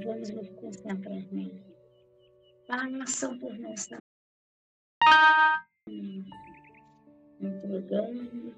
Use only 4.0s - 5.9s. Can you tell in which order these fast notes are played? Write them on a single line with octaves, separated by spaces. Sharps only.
A#5 D#6 G6